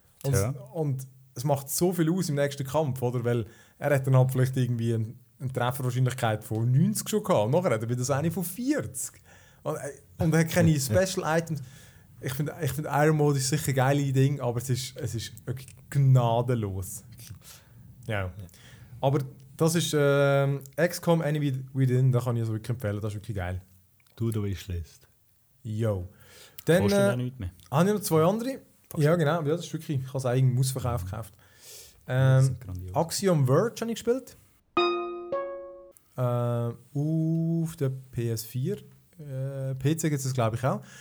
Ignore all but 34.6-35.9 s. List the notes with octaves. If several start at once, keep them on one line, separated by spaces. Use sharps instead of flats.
F4 D#6
C#5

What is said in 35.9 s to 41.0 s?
Äh, auf der PS4. Äh, PC gibt es das, glaube ich, auch.